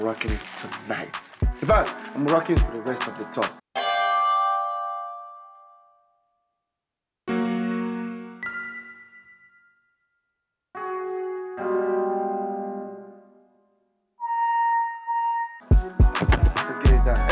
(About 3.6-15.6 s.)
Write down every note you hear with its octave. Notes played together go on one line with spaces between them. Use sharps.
D5 F5 G5
F#3 A#3 F#4
F6 B6
F#4 G#4
B2 G3 G#3 F4
A#5
A#5